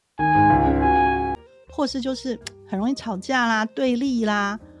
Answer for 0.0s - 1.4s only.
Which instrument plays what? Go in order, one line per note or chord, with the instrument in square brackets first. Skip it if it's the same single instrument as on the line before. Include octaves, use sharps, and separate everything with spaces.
[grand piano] D#3 [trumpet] G#5
[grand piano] G#2
C#2
C#3
[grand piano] F#4 [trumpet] G#5
[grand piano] F#4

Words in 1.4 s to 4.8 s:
或是就是很容易吵架啦、对立啦，